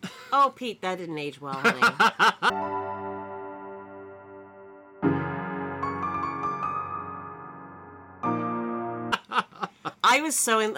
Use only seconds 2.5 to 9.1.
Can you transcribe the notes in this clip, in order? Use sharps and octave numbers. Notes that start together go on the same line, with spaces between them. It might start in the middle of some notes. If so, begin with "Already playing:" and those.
Already playing: G2 E5 F#5 A5
B5
F#2 C#3 E3
C#6
D6
D6
C#6
D6
D#6
A#2 F3 A#3 D#4 D6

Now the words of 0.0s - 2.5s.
Oh Pete, that didn't age well.